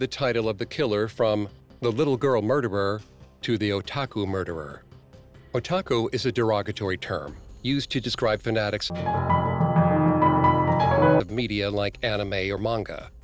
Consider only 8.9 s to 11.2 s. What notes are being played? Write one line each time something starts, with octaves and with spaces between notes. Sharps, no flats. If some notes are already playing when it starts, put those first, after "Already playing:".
Already playing: F2
F1
G#5
F1
F2 B5
F1
F2
F2
D#3
F2
F1 B5
F1
B5
F1
F2 A#5
G#5
F1
C#5
D#3 B4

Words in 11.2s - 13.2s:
of media like anime or manga